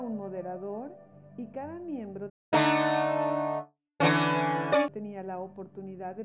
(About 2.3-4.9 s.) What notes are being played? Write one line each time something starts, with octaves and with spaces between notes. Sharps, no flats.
D3 A3 D#4
D3 E3 C#4
C#4 D5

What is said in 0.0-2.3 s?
un moderador y cada miembro